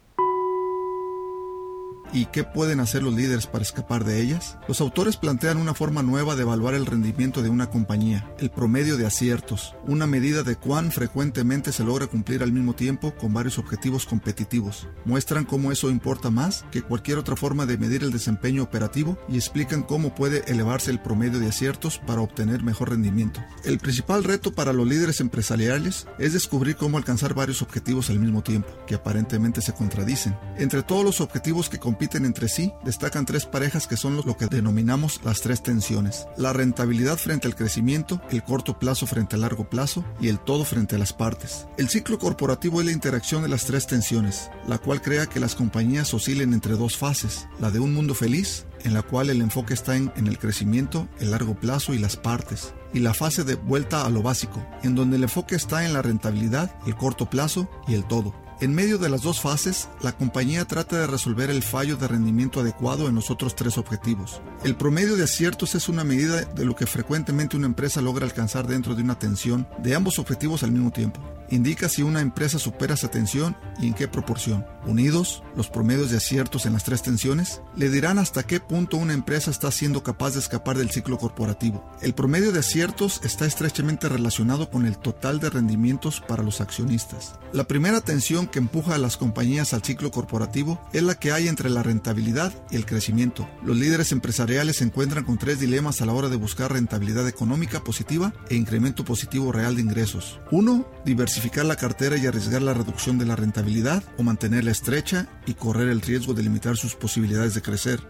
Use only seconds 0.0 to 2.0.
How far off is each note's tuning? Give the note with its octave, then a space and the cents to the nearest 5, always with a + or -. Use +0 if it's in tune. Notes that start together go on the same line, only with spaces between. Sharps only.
F#4 +0 B5 +10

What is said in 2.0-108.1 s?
¿Y qué pueden hacer los líderes para escapar de ellas? Los autores plantean una forma nueva de evaluar el rendimiento de una compañía, el promedio de aciertos, una medida de cuán frecuentemente se logra cumplir al mismo tiempo con varios objetivos competitivos. Muestran cómo eso importa más que cualquier otra forma de medir el desempeño operativo y explican cómo puede elevarse el promedio de aciertos para obtener mejor rendimiento. El principal reto para los líderes empresariales es descubrir cómo alcanzar varios objetivos al mismo tiempo, que aparentemente se contradicen. Entre todos los objetivos que compiten entre sí, destacan tres parejas que son lo que denominamos las tres tensiones. La rentabilidad frente al crecimiento, el corto plazo frente al largo plazo y el todo frente a las partes. El ciclo corporativo es la interacción las tres tensiones, la cual crea que las compañías oscilen entre dos fases, la de un mundo feliz, en la cual el enfoque está en, el crecimiento, el largo plazo y las partes, y la fase de vuelta a lo básico, en donde el enfoque está en la rentabilidad, el corto plazo y el todo. En medio de las dos fases, la compañía trata de resolver el fallo de rendimiento adecuado en los otros tres objetivos. El promedio de aciertos es una medida de lo que frecuentemente una empresa logra alcanzar dentro de una tensión de ambos objetivos al mismo tiempo. Indica si una empresa supera esa tensión y en qué proporción. Unidos, los promedios de aciertos en las tres tensiones le dirán hasta qué punto una empresa está siendo capaz de escapar del ciclo corporativo. El promedio de aciertos está estrechamente relacionado con el total de rendimientos para los accionistas. La primera tensión que empuja a las compañías al ciclo corporativo es la que hay entre la rentabilidad y el crecimiento. Los líderes empresariales se encuentran con tres dilemas a la hora de buscar rentabilidad económica positiva e incremento positivo real de ingresos. Uno, diversificar la cartera y arriesgar la reducción de la rentabilidad o mantenerla estrecha y correr el riesgo de limitar sus posibilidades de crecer.